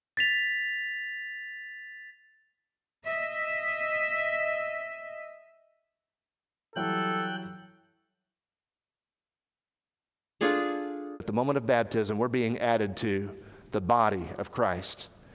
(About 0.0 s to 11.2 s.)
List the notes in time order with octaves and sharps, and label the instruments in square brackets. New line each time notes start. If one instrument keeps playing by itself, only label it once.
[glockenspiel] A6 B6 F7
[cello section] D#5 E5
[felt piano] E3 F#3 G3 [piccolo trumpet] A4 [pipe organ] G5 F#6
[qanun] D4 F4 G#4 A4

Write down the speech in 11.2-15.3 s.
at the moment of baptism, we're being added to the body of Christ.